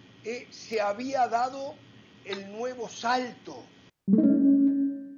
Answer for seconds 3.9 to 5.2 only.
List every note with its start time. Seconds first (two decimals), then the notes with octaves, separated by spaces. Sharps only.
4.08 G3
4.13 A3
4.18 D#4
4.23 C#4